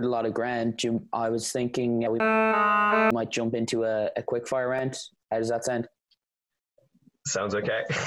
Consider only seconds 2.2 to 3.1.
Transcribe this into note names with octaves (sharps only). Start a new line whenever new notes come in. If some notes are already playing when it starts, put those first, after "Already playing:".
Already playing: A3
G#3
A3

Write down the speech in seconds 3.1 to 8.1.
might jump into a, a quick fire round. How does that sound? Sounds okay.